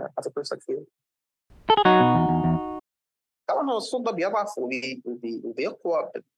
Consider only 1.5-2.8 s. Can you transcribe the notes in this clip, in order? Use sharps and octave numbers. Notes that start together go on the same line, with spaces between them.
A4
G#4
F#3 D#4 F#4
B2
E2
E2
E2